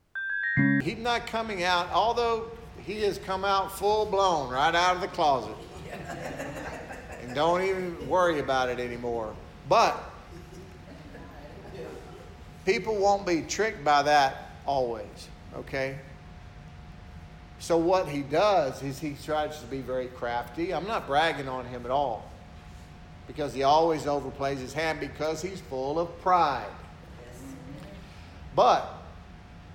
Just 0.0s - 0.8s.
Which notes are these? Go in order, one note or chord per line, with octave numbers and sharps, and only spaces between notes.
G6
G#6
A#6
C#3 G#3 C#4 C7